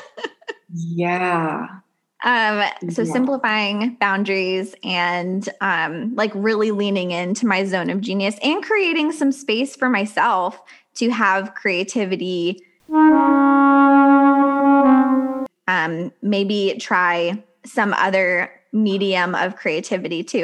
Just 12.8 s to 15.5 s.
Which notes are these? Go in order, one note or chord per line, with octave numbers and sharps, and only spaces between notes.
D#4
C#4
C#4
C#4
C4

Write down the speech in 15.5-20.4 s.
Um, maybe try some other medium of creativity too.